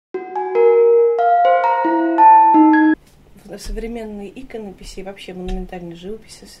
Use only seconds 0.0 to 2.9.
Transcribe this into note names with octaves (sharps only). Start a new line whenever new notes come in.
F#4
G#5
A#4
F5
C5
A#5
E4
A5
D#4
G#6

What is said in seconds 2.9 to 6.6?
в современной иконописи и вообще монументальной живописи